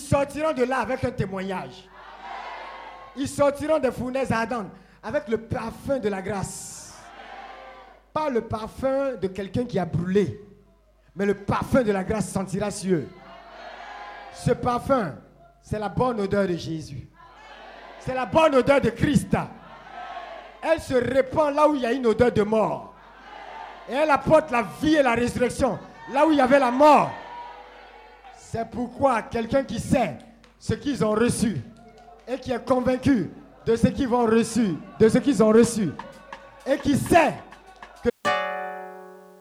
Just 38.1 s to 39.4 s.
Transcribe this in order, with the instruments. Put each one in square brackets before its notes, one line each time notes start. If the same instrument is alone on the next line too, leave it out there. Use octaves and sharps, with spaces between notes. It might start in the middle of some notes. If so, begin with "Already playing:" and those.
[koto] F#3 F#4 G#4 D5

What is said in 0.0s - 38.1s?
sortiront de là avec un témoignage. Ils sortiront des fournaises ardentes avec le parfum de la grâce. Pas le parfum de quelqu'un qui a brûlé, mais le parfum de la grâce sentira sur. Ce parfum, c'est la bonne odeur de Jésus. C'est la bonne odeur de Christ. Elle se répand là où il y a une odeur de mort. Et elle apporte la vie et la résurrection là où il y avait la mort. C'est pourquoi quelqu'un qui sait ce qu'ils ont reçu et qui est convaincu de ce qu'ils ont reçu, de ce qu'ils ont reçu, et qui sait que